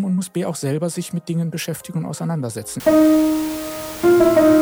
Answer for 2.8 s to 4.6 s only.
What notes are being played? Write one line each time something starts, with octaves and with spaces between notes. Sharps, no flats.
D#4
F4
E4
D#4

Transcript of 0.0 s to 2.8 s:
und muss B auch selber sich mit Dingen beschäftigen und auseinandersetzen.